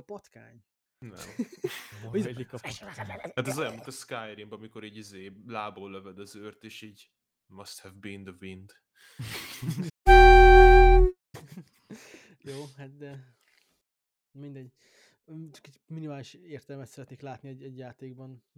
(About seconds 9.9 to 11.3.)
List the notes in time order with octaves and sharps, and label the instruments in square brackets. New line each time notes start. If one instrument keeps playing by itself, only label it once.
[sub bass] E1 [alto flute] F#4 [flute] G5